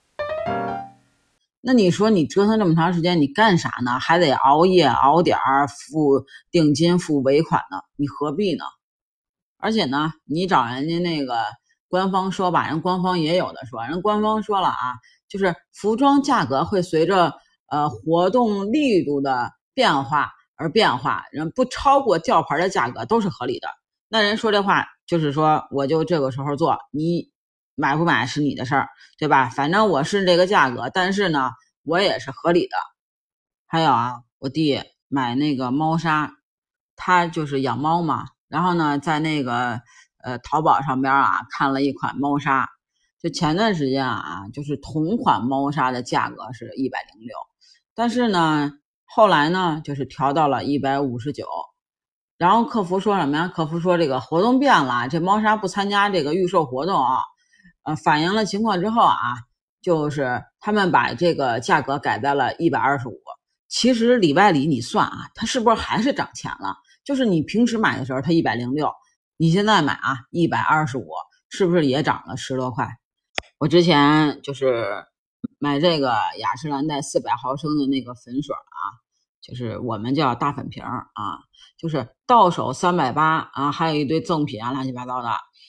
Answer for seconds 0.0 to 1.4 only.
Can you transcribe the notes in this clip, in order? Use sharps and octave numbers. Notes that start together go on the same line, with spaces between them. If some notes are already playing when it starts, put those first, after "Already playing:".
D5
D#5
E5
B2 G3 A#3 C#4 F5
G5